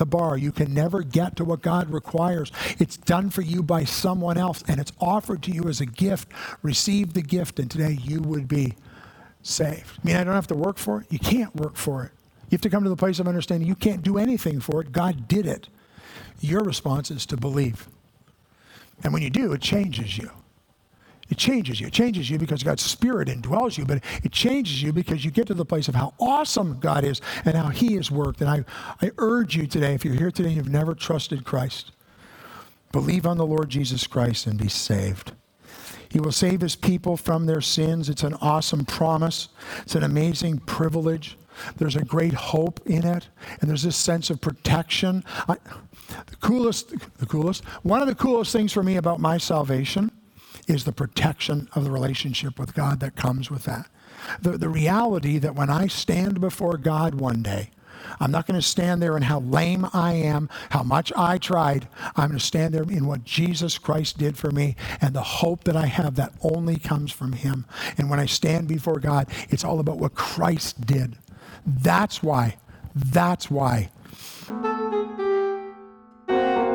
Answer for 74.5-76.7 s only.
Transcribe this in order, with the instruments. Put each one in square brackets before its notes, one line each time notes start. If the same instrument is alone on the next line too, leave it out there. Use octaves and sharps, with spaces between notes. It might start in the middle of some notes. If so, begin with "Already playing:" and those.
Already playing: [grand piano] A3 B3
[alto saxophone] A4
G#4
G4
[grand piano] A#3 C4 [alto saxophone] F#4
[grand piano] A#3 C4